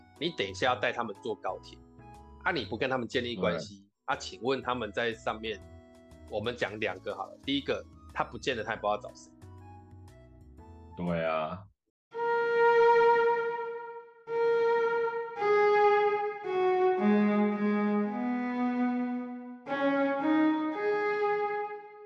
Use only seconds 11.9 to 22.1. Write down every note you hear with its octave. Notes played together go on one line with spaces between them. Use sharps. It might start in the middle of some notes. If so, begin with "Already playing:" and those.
A#4
A#4
G#4
F#4
G#3
G#3
B3
C#4
D#4
G#4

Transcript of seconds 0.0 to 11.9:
你等一下要带他们坐高铁，啊，你不跟他们建立关系，啊，请问他们在上面。我们讲两个好了，第一个他不见得他也不知道找谁，对啊，